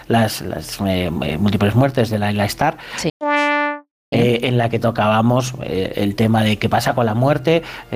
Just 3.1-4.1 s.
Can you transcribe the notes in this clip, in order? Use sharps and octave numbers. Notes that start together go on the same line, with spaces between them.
D4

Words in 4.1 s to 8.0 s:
eh, en la que tocábamos el tema de qué pasa con la muerte,